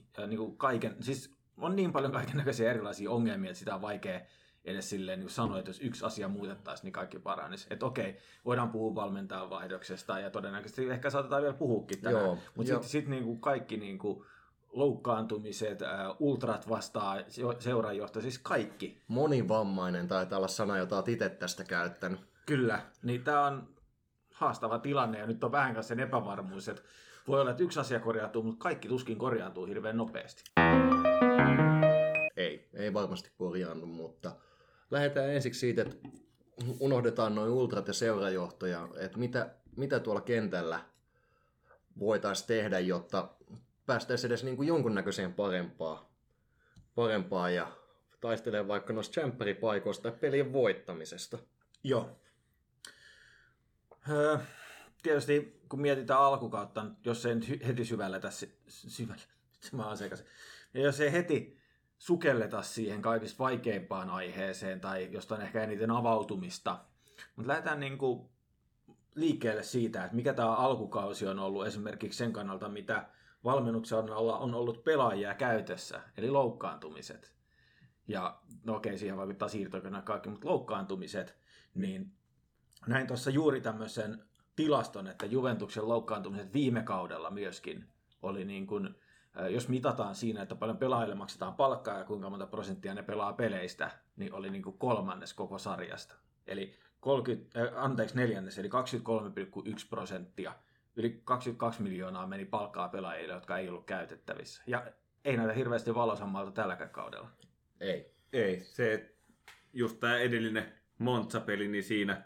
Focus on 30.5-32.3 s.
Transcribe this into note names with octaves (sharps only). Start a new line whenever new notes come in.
E2
C4
D6
D#5
B3
C#2
D#3
D#5
D#7